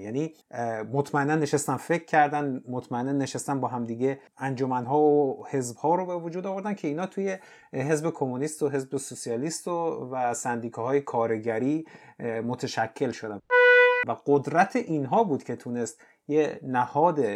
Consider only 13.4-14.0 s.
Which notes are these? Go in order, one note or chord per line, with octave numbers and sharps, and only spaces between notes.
B4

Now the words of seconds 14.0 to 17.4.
و قدرت اینها بود که تونست یه نهاد